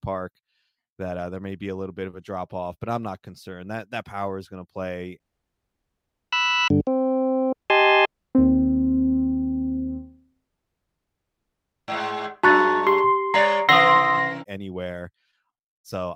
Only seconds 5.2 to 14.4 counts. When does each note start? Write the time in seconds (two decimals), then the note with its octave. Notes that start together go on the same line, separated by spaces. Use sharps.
6.32 B5 E6 F#6
6.70 G2 D3
6.87 C4
7.70 G4 D#5 G#5 A5 C6
8.35 D#2 C4
11.88 G#2 G#3
12.43 F#2 G#3 F#4 A5 A#5 C#6 F#6 A6
12.87 G4 C6
13.34 G3 C#5 D5 A#5 C7
13.69 C3 E3 A#4 F#5 C6 D#6 E6 A#6